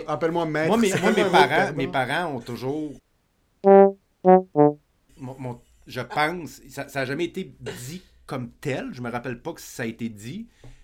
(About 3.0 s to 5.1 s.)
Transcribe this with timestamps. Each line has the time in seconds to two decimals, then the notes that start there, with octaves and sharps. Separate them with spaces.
3.66 G3
4.26 F#3
4.57 D3